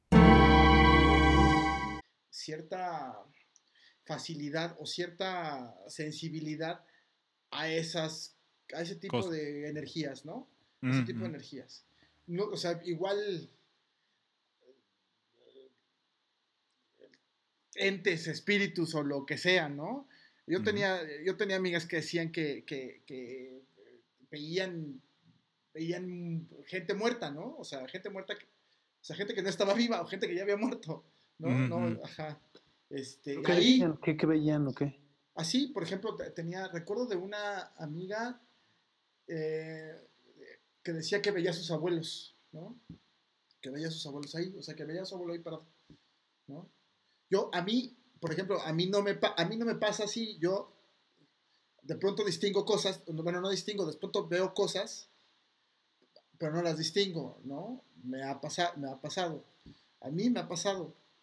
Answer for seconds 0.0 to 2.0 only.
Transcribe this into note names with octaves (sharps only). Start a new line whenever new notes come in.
C#2 D#3 F3 A3 G5 B5 C#6